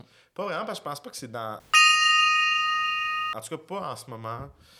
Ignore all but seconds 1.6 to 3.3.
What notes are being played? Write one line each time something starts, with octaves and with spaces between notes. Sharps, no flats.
D#6 A#6 D#7 F7